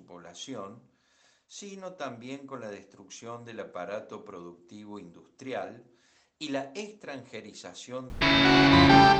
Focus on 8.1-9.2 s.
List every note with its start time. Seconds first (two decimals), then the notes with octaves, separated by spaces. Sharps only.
8.22 C#3 E4
8.45 F#4
8.73 F2 B5
8.89 G3 A3 G4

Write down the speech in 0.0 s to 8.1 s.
población, sino también con la destrucción del aparato productivo industrial y la extranjerización